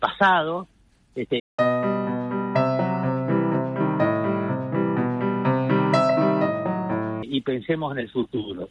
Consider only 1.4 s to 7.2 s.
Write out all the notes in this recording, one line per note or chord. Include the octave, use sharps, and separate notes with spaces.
B2 D#5
G3
B2
G3
C3 E5
F#3
C3
E3 G3
C3
D#3 G3
A2 D#5
G3
C3
E3 G3
B2
G3
C3
D#3 G3
C3 E5
E5
D#3 G3
A2 D#5
F#3
A2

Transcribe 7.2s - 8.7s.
y pensemos en el futuro.